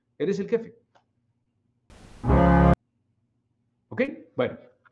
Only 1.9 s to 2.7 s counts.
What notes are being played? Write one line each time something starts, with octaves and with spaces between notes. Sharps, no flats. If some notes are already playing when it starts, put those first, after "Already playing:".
C#2 C#3 F3